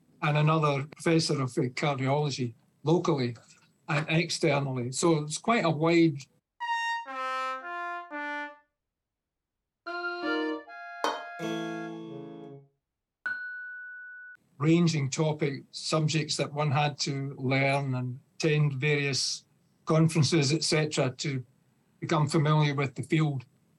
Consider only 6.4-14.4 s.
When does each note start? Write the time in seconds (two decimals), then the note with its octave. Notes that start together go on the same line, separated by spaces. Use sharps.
6.61 A#5
7.07 C4
7.63 F4
8.11 D4
9.87 F4 F6
10.23 D#4 A#4 D5
10.68 F5 G#5
11.04 D#5
11.39 E3 A3
12.03 C#3
13.26 F#6